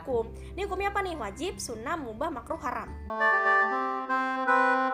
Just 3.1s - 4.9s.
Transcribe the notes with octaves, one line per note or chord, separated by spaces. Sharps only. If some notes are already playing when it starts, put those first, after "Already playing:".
Already playing: A3
D5
G4
D5
C4
C4 C5
C4 B4